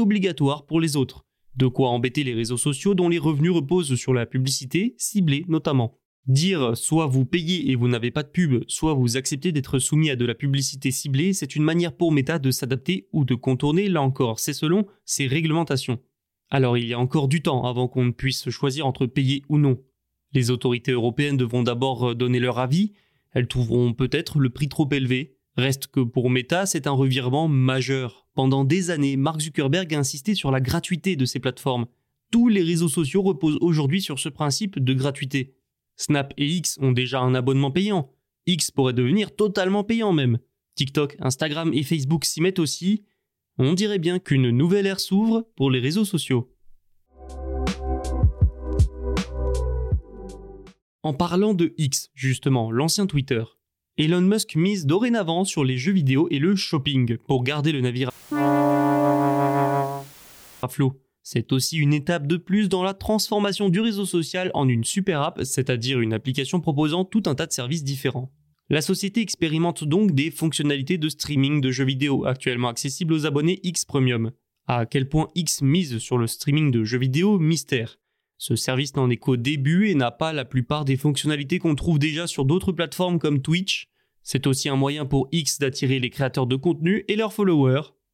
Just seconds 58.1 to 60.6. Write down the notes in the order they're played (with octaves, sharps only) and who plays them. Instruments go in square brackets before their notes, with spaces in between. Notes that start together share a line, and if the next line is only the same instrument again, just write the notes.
[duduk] C#3 [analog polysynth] D4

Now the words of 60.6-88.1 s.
à flot. C'est aussi une étape de plus dans la transformation du réseau social en une super app, c'est-à-dire une application proposant tout un tas de services différents. La société expérimente donc des fonctionnalités de streaming de jeux vidéo actuellement accessibles aux abonnés X Premium. À quel point X mise sur le streaming de jeux vidéo Mystère. Ce service n'en est qu'au début et n'a pas la plupart des fonctionnalités qu'on trouve déjà sur d'autres plateformes comme Twitch. C'est aussi un moyen pour X d'attirer les créateurs de contenu et leurs followers.